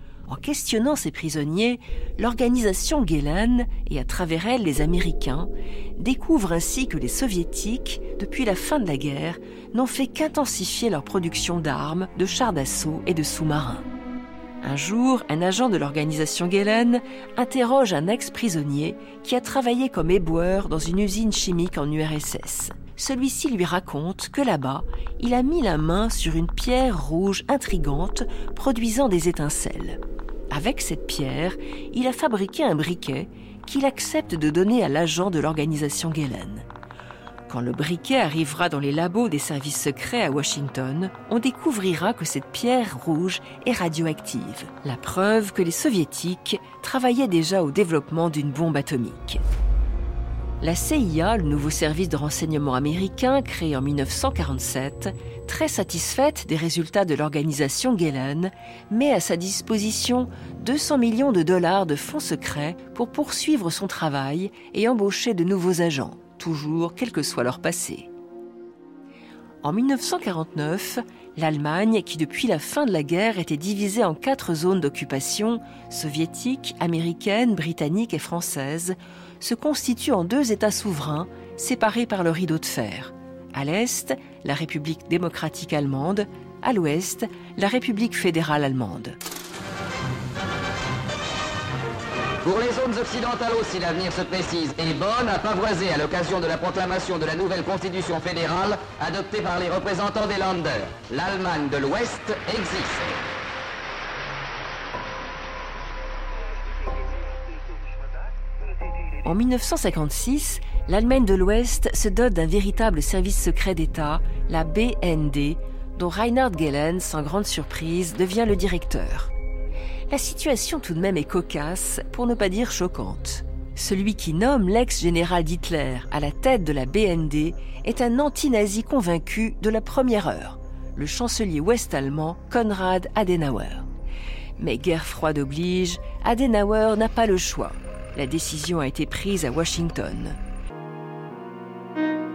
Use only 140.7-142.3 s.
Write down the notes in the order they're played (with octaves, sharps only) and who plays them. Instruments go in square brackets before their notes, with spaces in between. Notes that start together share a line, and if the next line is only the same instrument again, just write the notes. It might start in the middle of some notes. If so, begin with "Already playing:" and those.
Already playing: [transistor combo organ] D#3 A#3 F4 G#4
B2 F#3 A#3 F4
[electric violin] D#4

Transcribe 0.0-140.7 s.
En questionnant ces prisonniers, l'organisation Gehlen, et à travers elle les Américains, découvrent ainsi que les Soviétiques, depuis la fin de la guerre, n'ont fait qu'intensifier leur production d'armes, de chars d'assaut et de sous-marins. Un jour, un agent de l'organisation Gehlen interroge un ex-prisonnier qui a travaillé comme éboueur dans une usine chimique en URSS. Celui-ci lui raconte que là-bas, il a mis la main sur une pierre rouge intrigante produisant des étincelles. Avec cette pierre, il a fabriqué un briquet qu'il accepte de donner à l'agent de l'organisation Gehlen. Quand le briquet arrivera dans les labos des services secrets à Washington, on découvrira que cette pierre rouge est radioactive, la preuve que les soviétiques travaillaient déjà au développement d'une bombe atomique. La CIA, le nouveau service de renseignement américain créé en 1947, très satisfaite des résultats de l'organisation Gehlen, met à sa disposition 200 millions de dollars de fonds secrets pour poursuivre son travail et embaucher de nouveaux agents toujours quel que soit leur passé. En 1949, l'Allemagne, qui depuis la fin de la guerre était divisée en quatre zones d'occupation, soviétique, américaine, britannique et française, se constitue en deux États souverains, séparés par le rideau de fer. À l'Est, la République démocratique allemande, à l'Ouest, la République fédérale allemande. Pour les zones occidentales aussi, l'avenir se précise et Bonn a pavoisé à l'occasion de la proclamation de la nouvelle constitution fédérale adoptée par les représentants des Länder. L'Allemagne de l'Ouest existe. En 1956, l'Allemagne de l'Ouest se dote d'un véritable service secret d'État, la BND, dont Reinhard Gehlen, sans grande surprise, devient le directeur. La situation tout de même est cocasse, pour ne pas dire choquante. Celui qui nomme l'ex-général d'Hitler à la tête de la BND est un anti-nazi convaincu de la première heure, le chancelier ouest-allemand Konrad Adenauer. Mais guerre froide oblige, Adenauer n'a pas le choix. La décision a été prise à Washington.